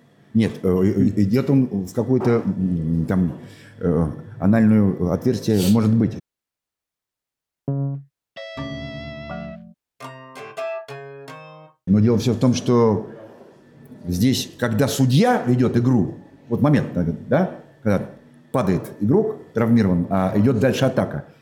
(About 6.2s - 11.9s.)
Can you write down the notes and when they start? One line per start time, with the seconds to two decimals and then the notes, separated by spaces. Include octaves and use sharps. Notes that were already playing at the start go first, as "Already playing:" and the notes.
7.68 C#3
8.37 C#5 E5
8.57 D#1 D2 C#3 C#4 C#5 D6
9.30 F3 A3
10.00 C3 G4 A#5
10.35 A2 D3 G4 C5
10.57 G4 E5 G#5 A5
10.88 C#3 G#5
11.28 D#3 C5